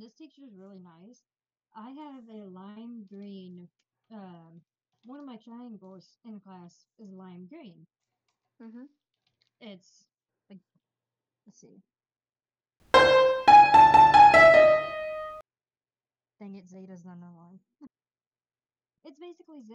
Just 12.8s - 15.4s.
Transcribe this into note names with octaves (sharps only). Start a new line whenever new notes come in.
C5
G#5
A5
A5
G#5
E5
D#5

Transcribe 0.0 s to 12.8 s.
this teacher is really nice. I have a lime green. Um, one of my triangles in class is lime green. Mm-hmm. It's like, let's see.